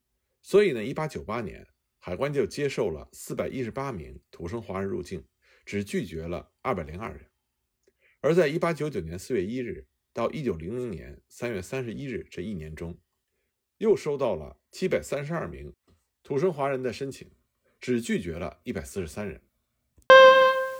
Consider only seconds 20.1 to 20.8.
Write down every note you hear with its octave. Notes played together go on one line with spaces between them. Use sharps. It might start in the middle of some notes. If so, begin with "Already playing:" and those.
Already playing: C5